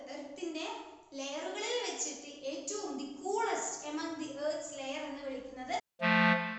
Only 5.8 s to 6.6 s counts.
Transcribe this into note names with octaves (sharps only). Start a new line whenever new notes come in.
F3 A3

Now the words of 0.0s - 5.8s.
എർത്തിന്റെ ലെയറുകളിൽ വെച്ചിട്ട് ഏറ്റവും the coolest among the earth's layer എന്ന് വിളിക്കുന്നത്